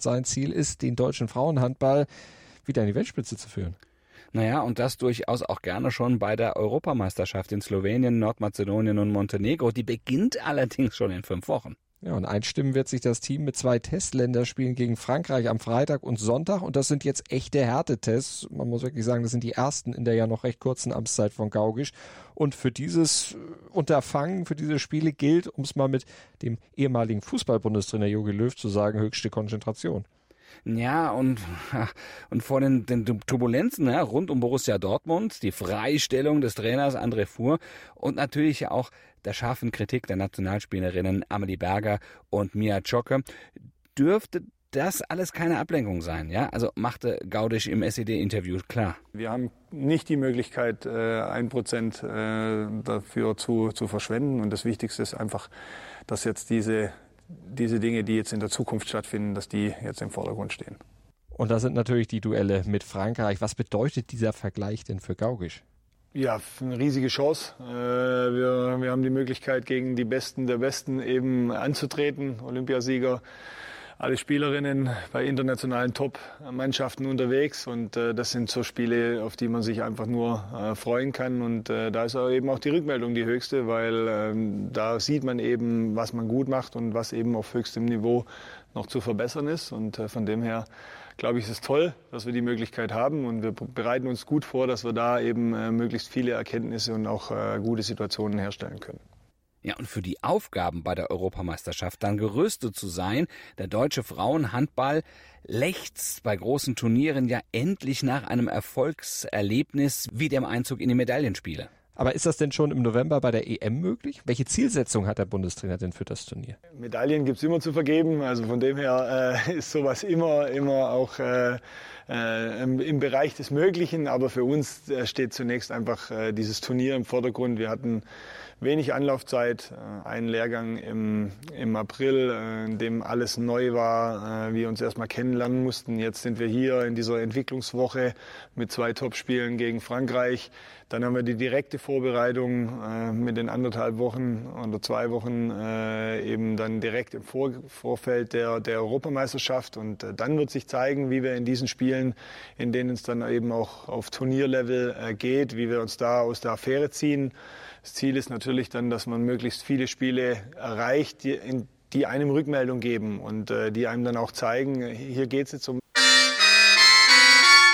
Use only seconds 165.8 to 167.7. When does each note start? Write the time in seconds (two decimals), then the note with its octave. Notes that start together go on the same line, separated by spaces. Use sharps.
165.96 C4 A#4 D5
166.39 G#3 F4 G4 A#4 E5 D#6
166.75 E4 F4 A4 A5 C6
167.08 C4 C#4 B4 A#5 B5 C#6
167.42 F4 F5 A5 C#6